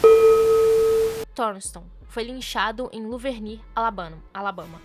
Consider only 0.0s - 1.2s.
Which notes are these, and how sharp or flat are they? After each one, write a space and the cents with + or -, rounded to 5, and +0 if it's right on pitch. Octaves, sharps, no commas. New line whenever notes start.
A4 +25